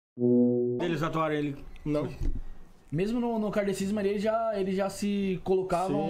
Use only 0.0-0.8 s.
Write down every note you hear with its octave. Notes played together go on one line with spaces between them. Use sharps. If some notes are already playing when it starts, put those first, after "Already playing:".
B2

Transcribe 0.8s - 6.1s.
deles atuarem ele. Não. Mesmo no, no kardecismo ele já, ele já se colocavam.